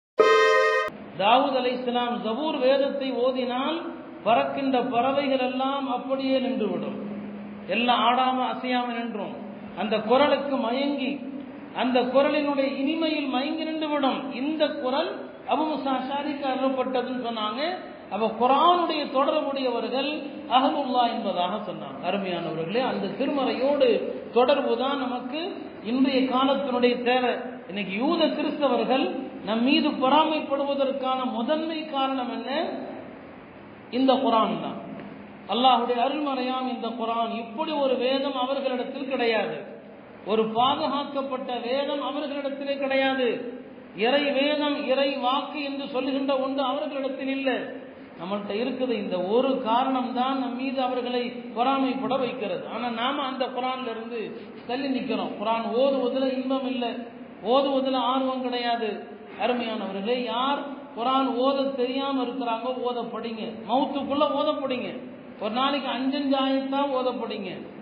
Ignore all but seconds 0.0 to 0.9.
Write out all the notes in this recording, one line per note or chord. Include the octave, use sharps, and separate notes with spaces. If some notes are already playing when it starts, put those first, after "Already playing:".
A4 C5 D#5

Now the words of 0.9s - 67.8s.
தாவூத் அலை இஸ்லாம் ஜபூர் வேதத்தை ஓதினால் பறக்கின்ற பறவைகள் எல்லாம் அப்படியே நின்றுவிடும். எல்லாம் ஆடாம அசையாம நின்றும். அந்த குரலுக்கு மயங்கி அந்த குரலினுடைய இனிமையில் மயங்கி நின்றுவிடும். இந்த குரல் அபுமுசா ஷாரிக்கு அருளப்பட்டதுன்னு சொன்னாங்க. அப்ப குரானுடைய தொடர்புடையவர்கள் அகமுல்லா என்பதாக சொன்னாங்க. அருமையானவர்களே அந்த திருமறையோடு தொடர்பு தான் நமக்கு இன்றைய காலத்தினுடைய தேவை. இன்னைக்கு யூத கிறிஸ்தவர்கள் நம் மீது பொறாமைப்படுவதற்கான முதன்மை காரணம் என்ன? இந்த குரான் தான். அல்லாஹுடைய அருள்மறையாம் இந்த குரான். இப்படி ஒரு வேதம் அவர்களிடத்தில் கிடையாது. ஒரு பாதுகாக்கப்பட்ட வேதம் அவர்களிடத்திலே கிடையாது. இறை வேதம் இறை வாக்கு என்று சொல்லுகின்ற ஒன்று அவர்களிடத்தில் இல்லை. நம்மள்கிட்ட இருக்குது. இந்த ஒரு காரணம் தான் நம் மீது அவர்களை பொறாமைப்பட வைக்கிறது. ஆனால் நாம அந்த குரான்ல இருந்து தள்ளி நிற்கிறோம் குரான் ஓதுவதில் இன்பம் இல்லை. ஓதுவதில் ஆர்வம் கிடையாது. அருமையானவர்களே யார் குரான் ஓத தெரியாம இருக்கிறாங்க ஓதப்படிங்க. மவுத்துக்குள்ள ஓதப்படிங்க. ஒரு நாளைக்கு அஞ்சஞ்சு ஆயத்தான் ஓதப்படிங்க.